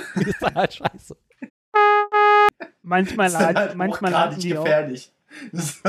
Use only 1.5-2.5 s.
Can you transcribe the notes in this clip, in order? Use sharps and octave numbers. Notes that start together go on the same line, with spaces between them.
G#4
G#4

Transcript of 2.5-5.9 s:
Manchmal, Das ist laden, halt manchmal die auch. gefährlich.